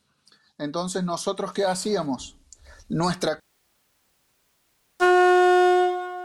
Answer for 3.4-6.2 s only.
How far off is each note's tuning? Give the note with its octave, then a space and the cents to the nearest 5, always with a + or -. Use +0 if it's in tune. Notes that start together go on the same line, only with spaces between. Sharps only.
F#4 -40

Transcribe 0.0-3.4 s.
Entonces, ¿nosotros qué hacíamos? Nuestra